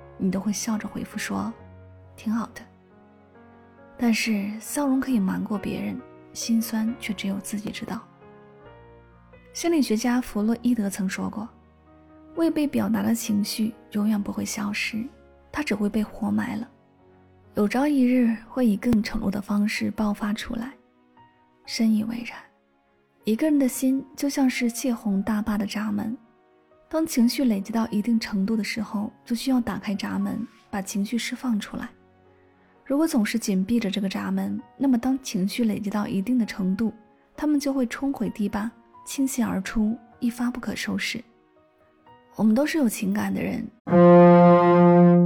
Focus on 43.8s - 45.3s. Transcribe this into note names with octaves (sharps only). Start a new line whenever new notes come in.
F3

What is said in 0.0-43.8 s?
你都会笑着回复说：“挺好的。”但是笑容可以瞒过别人，心酸却只有自己知道。心理学家弗洛伊德曾说过：“未被表达的情绪永远不会消失，它只会被活埋了，有朝一日会以更丑陋的方式爆发出来。”深以为然，一个人的心就像是泄洪大坝的闸门，当情绪累积到一定程度的时候，就需要打开闸门，把情绪释放出来。如果总是紧闭着这个闸门，那么当情绪累积到一定的程度，他们就会冲毁堤坝，倾泻而出，一发不可收拾。我们都是有情感的人，